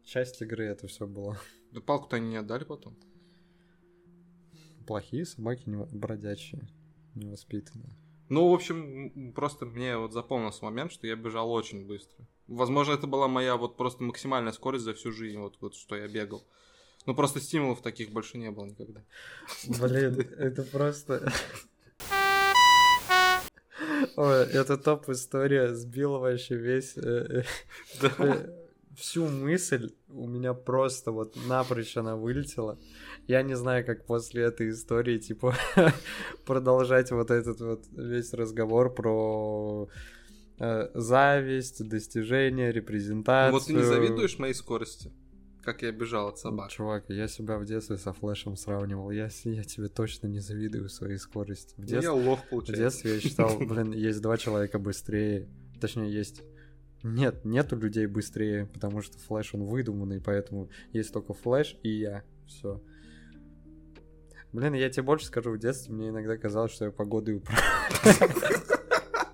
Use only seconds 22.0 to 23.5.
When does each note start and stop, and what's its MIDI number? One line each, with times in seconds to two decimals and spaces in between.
22.12 22.55 67
22.55 22.95 83
23.10 23.37 66